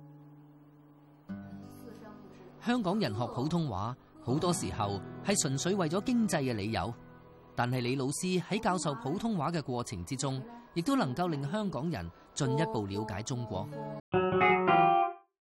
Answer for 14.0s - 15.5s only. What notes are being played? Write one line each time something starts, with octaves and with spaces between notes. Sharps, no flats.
F#3
F#3
F#4 G#4
F#3
E3 F4 G4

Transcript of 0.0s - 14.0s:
香港人学普通话，好多时候系纯粹为咗经济嘅理由。但系李老师喺教授普通话嘅过程之中，亦都能够令香港人进一步了解中国。